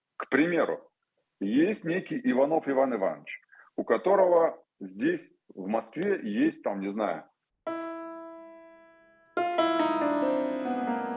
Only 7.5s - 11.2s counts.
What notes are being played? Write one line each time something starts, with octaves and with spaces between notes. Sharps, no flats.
E4
F4
E4
D#4
D4
C4
B3
B3
A#3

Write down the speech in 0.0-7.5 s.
К примеру, есть некий Иванов Иван Иванович, у которого здесь, в Москве, есть там, не знаю,